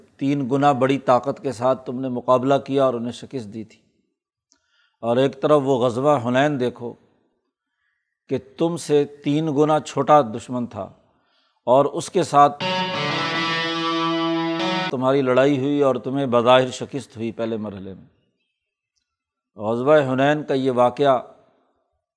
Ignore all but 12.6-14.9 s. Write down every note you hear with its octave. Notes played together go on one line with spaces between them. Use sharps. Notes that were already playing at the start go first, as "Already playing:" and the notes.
F#3
D3
E3
E3
F#3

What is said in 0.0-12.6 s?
تین گنا بڑی طاقت کے ساتھ تم نے مقابلہ کیا اور انہیں شکست دی تھی۔ اور ایک طرف وہ غزبہ حنین دیکھو کہ تم سے تین گنا چھوٹا دشمن تھا اور اس کے ساتھ